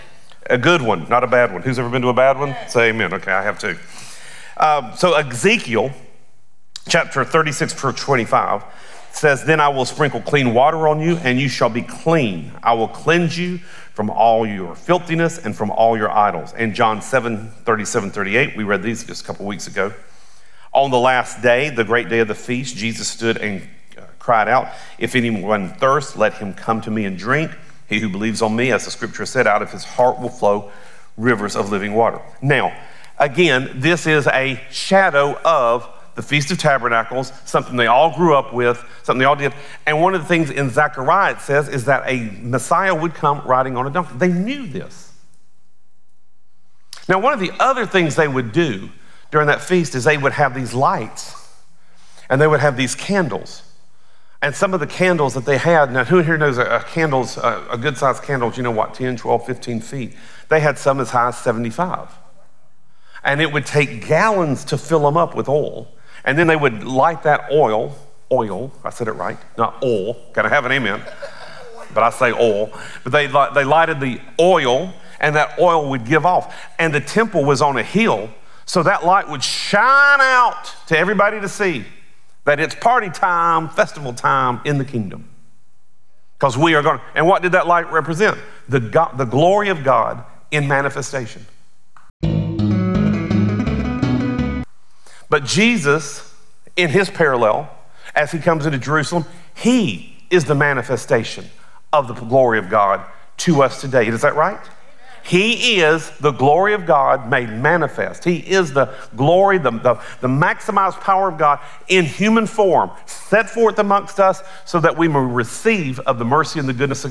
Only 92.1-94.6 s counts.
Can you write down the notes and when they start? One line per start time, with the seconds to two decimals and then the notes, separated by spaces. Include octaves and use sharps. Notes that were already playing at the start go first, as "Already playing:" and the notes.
92.23 G#1 E3
92.59 G#2
92.71 F#3
92.94 G#1 G#3
93.06 D#3
93.13 E3
93.30 G#2 F#3
93.49 G#3
93.59 B3
93.66 C#2 A3
93.79 A3
93.84 B3
94.02 B2 C#4
94.20 B3
94.38 C#2 B3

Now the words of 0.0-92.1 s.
A good one, not a bad one. Who's ever been to a bad one? Say amen. Okay, I have two. Uh, so, Ezekiel chapter 36, verse 25 says, Then I will sprinkle clean water on you, and you shall be clean. I will cleanse you from all your filthiness and from all your idols. And John 7, 37, 38, we read these just a couple weeks ago. On the last day, the great day of the feast, Jesus stood and uh, cried out, If anyone thirsts, let him come to me and drink. He who believes on me, as the scripture said, out of his heart will flow rivers of living water. Now, again, this is a shadow of the Feast of Tabernacles, something they all grew up with, something they all did. And one of the things in Zechariah it says is that a Messiah would come riding on a donkey. They knew this. Now, one of the other things they would do during that feast is they would have these lights and they would have these candles. And some of the candles that they had, now who here knows a, a candles, a, a good sized candles, you know what, 10, 12, 15 feet? They had some as high as 75. And it would take gallons to fill them up with oil. And then they would light that oil, oil, I said it right, not oil. Can I have an amen? But I say oil. But they, they lighted the oil and that oil would give off. And the temple was on a hill, so that light would shine out to everybody to see that it's party time, festival time in the kingdom. Because we are going to, and what did that light represent? The, God, the glory of God in manifestation.